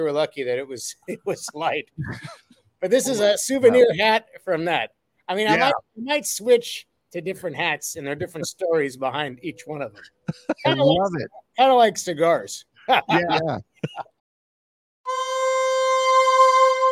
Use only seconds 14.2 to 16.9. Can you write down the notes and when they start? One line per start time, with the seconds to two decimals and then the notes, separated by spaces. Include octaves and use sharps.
15.08 C5 C6